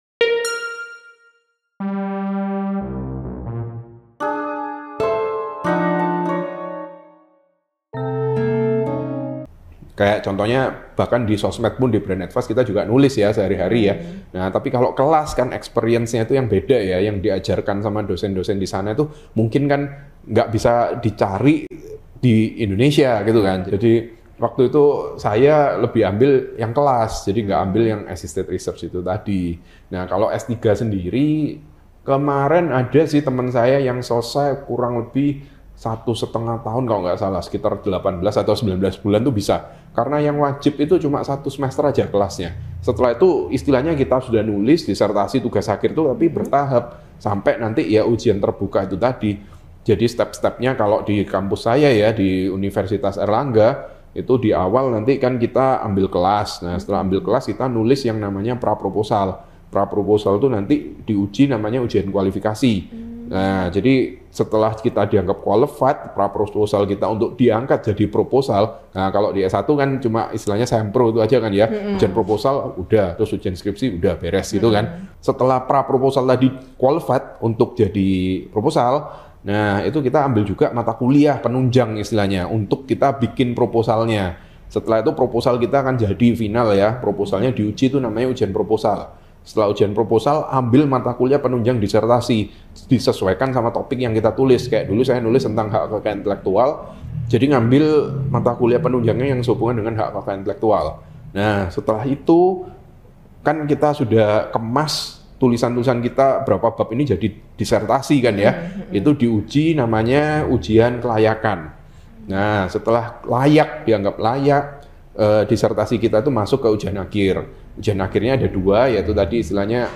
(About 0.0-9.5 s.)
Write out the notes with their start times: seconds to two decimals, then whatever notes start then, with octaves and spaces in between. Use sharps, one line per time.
0.21 A#4
0.45 F6
1.80 G3
2.81 C2
3.24 B1
3.46 A#2
4.20 D4 G#4
5.00 A4 C5 E5
5.64 F3 D4 D#4 F#5
5.99 A5
6.25 D#4 C#5
7.94 C3 C4 A4
8.36 A#3 E5
8.86 C#4 D#4